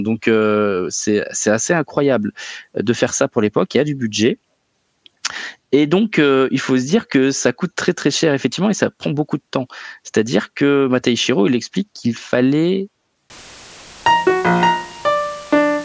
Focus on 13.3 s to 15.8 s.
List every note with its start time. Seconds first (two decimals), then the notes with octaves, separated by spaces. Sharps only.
14.06 A#5
14.27 F#4
14.45 A#1
14.63 A#5
15.05 D5
15.52 D4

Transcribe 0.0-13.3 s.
Donc c'est assez incroyable de faire ça pour l'époque. Il y a du budget. Et donc, euh, il faut se dire que ça coûte très très cher, effectivement, et ça prend beaucoup de temps. C'est-à-dire que Matai Shiro, il explique qu'il fallait